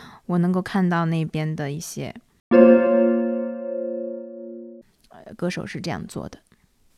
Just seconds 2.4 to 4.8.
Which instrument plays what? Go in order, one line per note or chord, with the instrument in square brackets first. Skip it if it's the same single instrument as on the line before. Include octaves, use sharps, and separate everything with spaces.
[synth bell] A#3 F4 C5 C#5